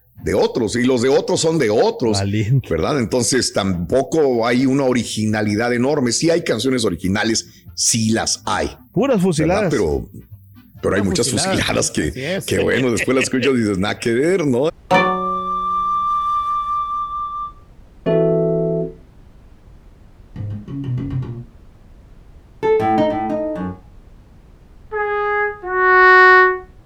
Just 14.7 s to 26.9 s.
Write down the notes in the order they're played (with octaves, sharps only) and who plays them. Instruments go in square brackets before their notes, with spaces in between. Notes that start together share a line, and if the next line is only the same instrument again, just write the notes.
[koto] F#3 D5 [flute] D6
[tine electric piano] E3 C4 F#4 A4 E5
[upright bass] G#2
G#3
C#3
B2
F#1
C3
A#2
[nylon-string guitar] A4
A2
D#4
A2
D#4
F#2
[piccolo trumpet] G#4
F#4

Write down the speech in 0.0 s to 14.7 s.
de otros y los de otros son de otros, ¿verdad? Entonces tampoco hay una originalidad enorme. Sí hay canciones originales, sí las hay. Puras ¿verdad? fusiladas. Pero, pero hay muchas fusiladas. fusiladas que, es. que bueno, después las escuchas y dices, nada que ver, ¿no?